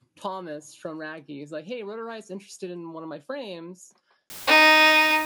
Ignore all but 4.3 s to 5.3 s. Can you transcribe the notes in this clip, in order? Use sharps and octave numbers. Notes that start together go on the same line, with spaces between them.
D#4